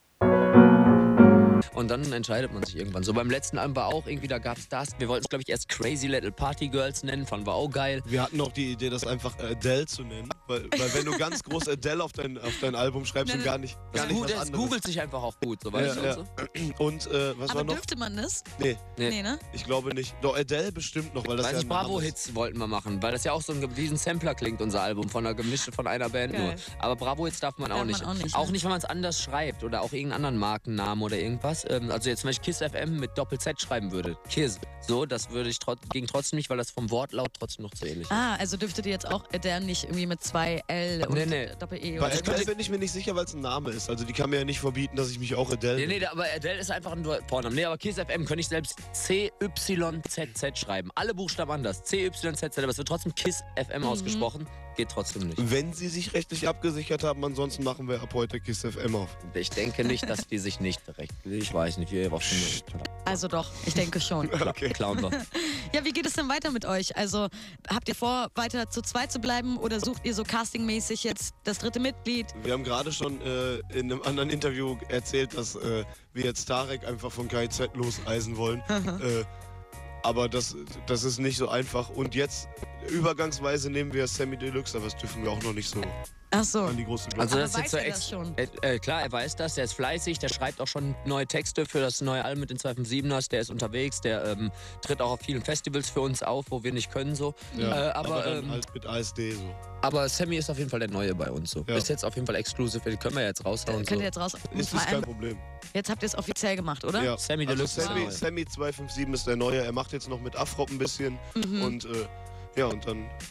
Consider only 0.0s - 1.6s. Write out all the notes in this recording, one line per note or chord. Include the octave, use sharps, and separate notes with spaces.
B1 C#5
B4
C#5
B2 F#3 A#3 B4
A#1
G#2 F#3 A#3 C#4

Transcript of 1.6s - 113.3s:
Und dann entscheidet man sich irgendwann. So beim letzten Album war auch irgendwie, da gab es das. Wir wollten es, glaube ich, erst Crazy Little Party Girls nennen, fanden wir auch geil. Wir hatten auch die Idee, das einfach Adele zu nennen. Weil, weil wenn du ganz groß Adele auf dein, auf dein Album schreibst und gar nicht, gar Das, nicht Gu- was das anderes. googelt sich einfach auch gut, so weißt ja, du. ja. und äh, was Aber war noch? dürfte man das? Nee, Nee. Nee, ne? ich glaube nicht. Doch, Adele bestimmt noch, weil das Weiß ja ich. Bravo-Hits wollten wir machen, weil das ja auch so ein, wie ein Sampler klingt, unser Album, von einer Gemische von einer Band Geil. nur. Aber Bravo-Hits darf man, Darf auch, man nicht. auch nicht, Auch ne? nicht, wenn man es anders schreibt oder auch irgendeinen anderen Markennamen oder irgendwas. Ähm, also jetzt zum Beispiel Kiss FM mit Doppel-Z schreiben würde. Kiss. So, das würde ich trot ging trotzdem nicht, weil das vom Wortlaut trotzdem noch zu ähnlich ist. Ah, also dürftet ihr jetzt auch Adele nicht irgendwie mit zwei L und Nee, nee. Doppel-E Bei? Adele bin ich mir nicht sicher, weil es ein Name ist. Also die kann mir ja nicht verbieten, dass ich mich auch Adele Nee, nee, aber Adele ist einfach nur Vorname. Nee, aber Kiss FM könnte ich selbst C-Y-Z-Z schreiben. Alle Buchstaben anders. C-Y-Z-Z, aber es wird trotzdem Kiss FM Mhm. ausgesprochen. Geht trotzdem nicht. Wenn sie sich rechtlich abgesichert haben, ansonsten machen wir ab heute Kiss FM auf. Ich denke nicht, dass die sich nicht recht. Ich weiß nicht, wie ihr was Also doch, ich denke schon. Okay. Klauen wir. Ja, wie geht es denn weiter mit euch? Also habt ihr vor, weiter zu zweit zu bleiben oder sucht ihr so castingmäßig jetzt das dritte Mitglied? Wir haben gerade schon äh, in einem anderen Interview erzählt, dass äh, wir jetzt Tarek einfach von KIZ losreisen wollen. äh, aber das, das ist nicht so einfach. Und jetzt übergangsweise nehmen wir Sammy Deluxe, aber das dürfen wir auch noch nicht so Ach so. an die großen. Also Aber das ist jetzt weiß so er ex das schon? Äh, äh, klar, er weiß das, der ist fleißig, der schreibt auch schon neue Texte für das neue Album mit den 257ers, der ist unterwegs, der ähm, tritt auch auf vielen Festivals für uns auf, wo wir nicht können so. ja, äh, aber, dann ähm, halt mit ASD so. aber Sammy ist auf jeden Fall der Neue bei uns so. Ja. Ist jetzt auf jeden Fall exklusiv, den können wir jetzt raushauen. Könnt so. ihr jetzt raus? Ist das kein Problem. jetzt habt ihr es offiziell gemacht, oder? Ja. Sammy also Deluxe ist Sammy. Sammy 257 ist der Neue. Er macht jetzt noch mit Afrop ein bisschen. Mhm. Und äh, ja, und dann